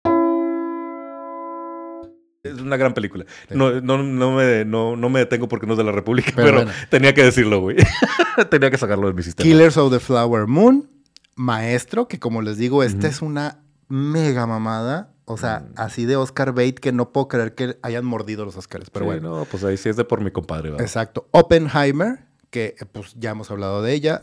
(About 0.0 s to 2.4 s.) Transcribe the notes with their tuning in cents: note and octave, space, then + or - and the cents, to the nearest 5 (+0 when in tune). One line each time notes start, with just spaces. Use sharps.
C#4 -5 E4 +25